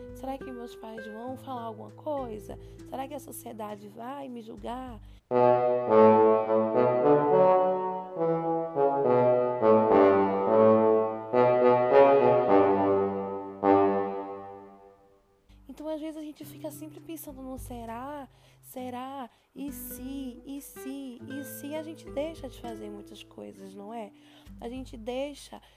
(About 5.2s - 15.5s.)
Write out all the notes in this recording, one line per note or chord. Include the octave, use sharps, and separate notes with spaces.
B2
A2
A2
B2
D3
F#3
E3
C#3
B2
A2
G2
A2
B2
B2
C#3
B2
G2
G2
G2